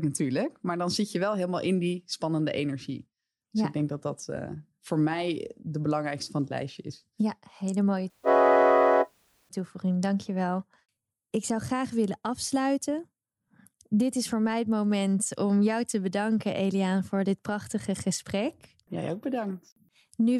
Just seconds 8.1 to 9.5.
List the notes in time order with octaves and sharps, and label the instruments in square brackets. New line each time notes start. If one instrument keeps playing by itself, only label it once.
[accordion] C#4 F#4 G#4 B4 D#5 E5